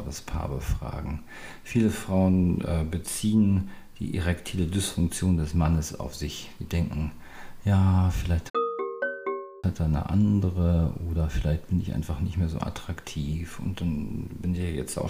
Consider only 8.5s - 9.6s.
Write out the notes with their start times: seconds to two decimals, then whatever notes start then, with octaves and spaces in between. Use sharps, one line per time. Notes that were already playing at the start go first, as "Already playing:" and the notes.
8.55 A#4 D#6
8.79 G4
9.02 C#5
9.26 G4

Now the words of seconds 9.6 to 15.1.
hat er eine andere oder vielleicht bin ich einfach nicht mehr so attraktiv und dann bin ich ja jetzt auch